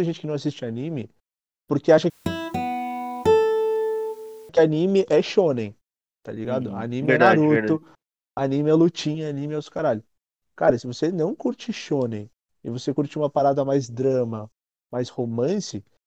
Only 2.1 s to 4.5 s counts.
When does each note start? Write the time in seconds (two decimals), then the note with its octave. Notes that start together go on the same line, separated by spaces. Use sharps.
2.26 E4
2.54 B3
3.25 A4